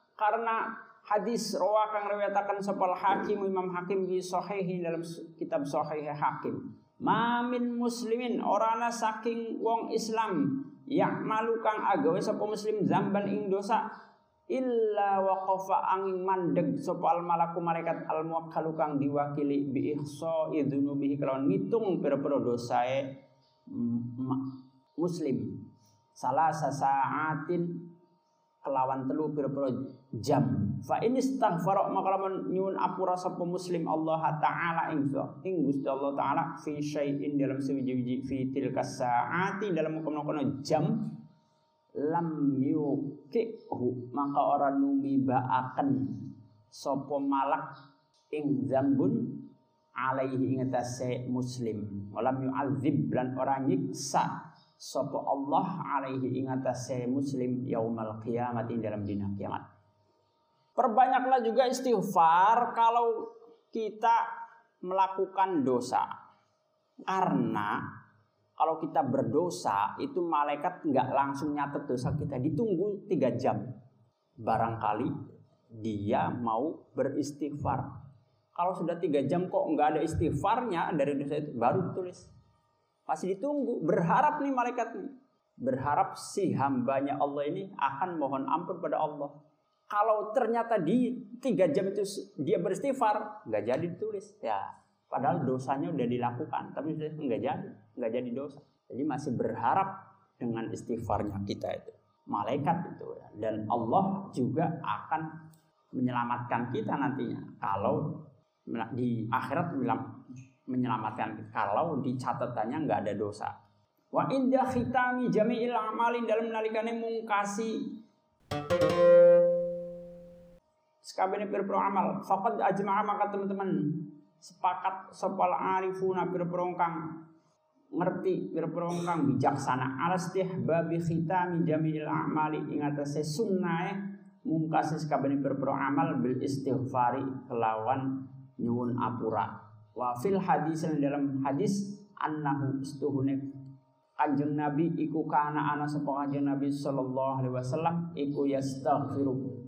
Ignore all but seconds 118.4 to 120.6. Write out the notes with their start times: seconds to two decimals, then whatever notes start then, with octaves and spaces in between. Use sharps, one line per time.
118.51 D3
118.70 F3
118.81 D#3
118.89 F3